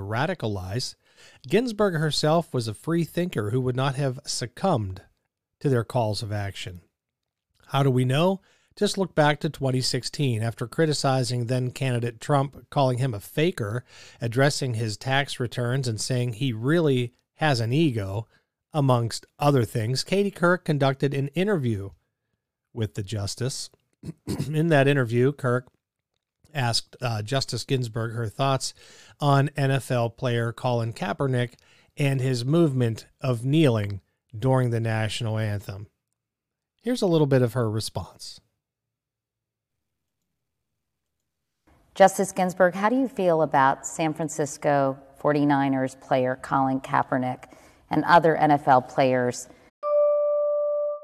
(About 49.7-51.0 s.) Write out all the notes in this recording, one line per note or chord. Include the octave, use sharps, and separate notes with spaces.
D5 D6